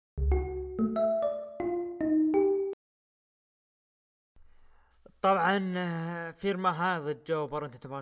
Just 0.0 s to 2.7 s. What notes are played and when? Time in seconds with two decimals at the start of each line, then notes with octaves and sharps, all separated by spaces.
0.18 C#2
0.32 F#4
0.79 A3
0.96 E5
1.22 D5
1.60 F4
2.01 D#4
2.34 G4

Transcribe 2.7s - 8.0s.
طبعا آه، فير ماهان ال jobber انتهت